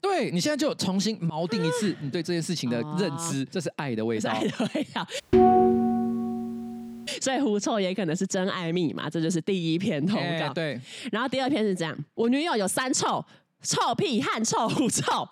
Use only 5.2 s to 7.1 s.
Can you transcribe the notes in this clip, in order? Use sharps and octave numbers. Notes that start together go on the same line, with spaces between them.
A#3 F#4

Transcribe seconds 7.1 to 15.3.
所以狐臭也可能是真爱密码，这就是第一篇通告。对，然后第二篇是这样，我女友有三臭。臭屁、和臭、狐臭。